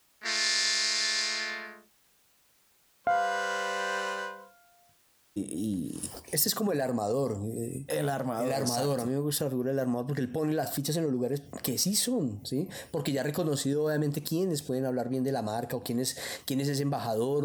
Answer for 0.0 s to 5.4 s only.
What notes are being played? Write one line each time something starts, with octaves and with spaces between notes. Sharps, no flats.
G#3 A3 F4
G3 B4 C5 F5